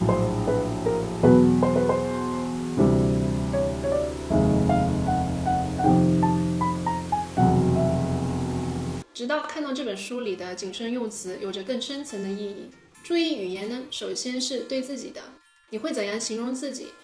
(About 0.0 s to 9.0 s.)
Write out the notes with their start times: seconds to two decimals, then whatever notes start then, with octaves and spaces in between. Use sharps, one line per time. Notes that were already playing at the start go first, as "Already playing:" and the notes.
Already playing: A#1 A2 F#3
0.09 C5
0.47 B4
0.86 A#4
1.23 E2 B2 F#3 B4
1.63 C5
1.76 B4
1.89 C5
2.77 D2 C3 E3 G3
3.53 C#5
3.84 C#5
3.92 D5
4.30 F1 D#2 D#3 G#3 E5
4.69 F5
5.07 F#5
5.46 F#5
5.78 F#5
5.84 F2 C3 D#3 G5
6.23 A5
6.61 B5
6.86 A#5
7.12 G#5
7.37 F1 E2 B2 F#3 F#5
7.75 E5